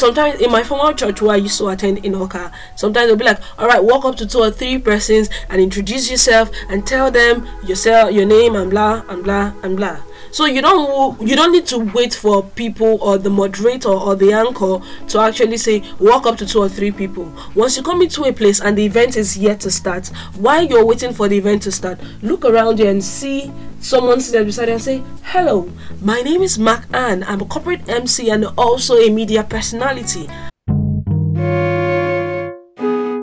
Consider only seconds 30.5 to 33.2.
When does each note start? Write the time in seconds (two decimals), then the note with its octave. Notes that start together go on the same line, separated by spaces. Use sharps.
30.68 F#1 D3 G#3
31.07 G2 D#3
31.40 F4 C#5
32.79 B3 G#4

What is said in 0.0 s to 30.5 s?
Sometimes in my former church where I used to attend in Oka, sometimes they'll be like, "All right, walk up to two or three persons and introduce yourself and tell them yourself, your name and blah and blah and blah." So you don't you don't need to wait for people or the moderator or the anchor to actually say walk up to two or three people. Once you come into a place and the event is yet to start, while you're waiting for the event to start, look around you and see someone sitting beside you and say, Hello, my name is Macanne. I'm a corporate MC and also a media personality.